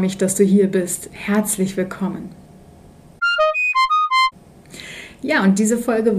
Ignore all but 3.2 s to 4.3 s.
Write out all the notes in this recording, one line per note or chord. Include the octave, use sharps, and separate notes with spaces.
F6
D#5
D#7
C6
D#6
C6